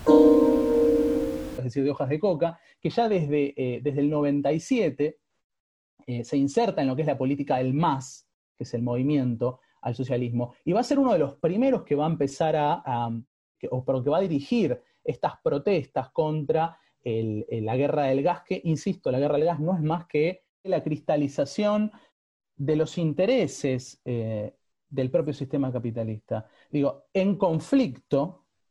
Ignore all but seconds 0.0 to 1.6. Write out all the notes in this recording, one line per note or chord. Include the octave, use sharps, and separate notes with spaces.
B3 C4 D4 D#4 A#4 C5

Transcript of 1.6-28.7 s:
es decir, de hojas de coca, que ya desde, eh, desde el 97 eh, se inserta en lo que es la política del MAS, que es el movimiento al socialismo, y va a ser uno de los primeros que va a empezar a, o que va a dirigir estas protestas contra la guerra del gas, que, insisto, la guerra del gas no es más que la cristalización de los intereses eh, del propio sistema capitalista. Digo, en conflicto,